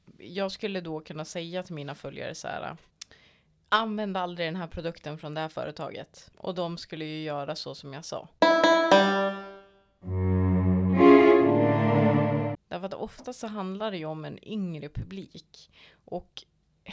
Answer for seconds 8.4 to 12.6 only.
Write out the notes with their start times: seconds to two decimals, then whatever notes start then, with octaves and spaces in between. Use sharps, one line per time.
8.42 E4
8.64 E4
8.91 G3
10.05 F#2
10.95 C#4 E4 F4 G#4
11.41 A2 D3 A3 A#3 D4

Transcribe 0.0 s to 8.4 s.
jag skulle då kunna säga till mina följare så här. Använd aldrig den här produkten från det här företaget. Och de skulle ju göra så som jag sa.